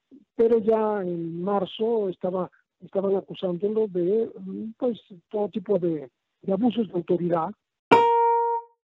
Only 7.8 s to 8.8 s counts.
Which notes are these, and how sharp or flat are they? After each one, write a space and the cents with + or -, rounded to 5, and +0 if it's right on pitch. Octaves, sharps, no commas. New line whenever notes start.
A#4 +5